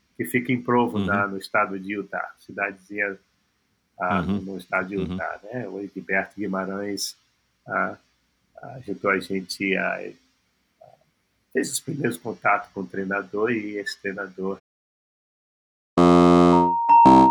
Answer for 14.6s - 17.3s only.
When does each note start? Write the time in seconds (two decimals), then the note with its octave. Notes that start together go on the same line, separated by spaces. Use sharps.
15.98 F2
16.53 A#5
16.89 A5 A#5
17.05 C2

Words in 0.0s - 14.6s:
que fica em Provo, uhum. na, no estado de Utah, cidadezinha ah, uhum. no estado de uhum. Utah. Uhum. Né? O Egberto Guimarães ah, ajudou a gente a fez os primeiros contatos com o treinador e esse treinador